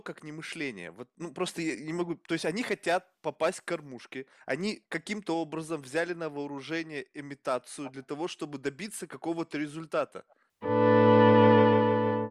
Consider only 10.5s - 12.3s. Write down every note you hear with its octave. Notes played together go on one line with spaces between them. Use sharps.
A2 D4 A4 B4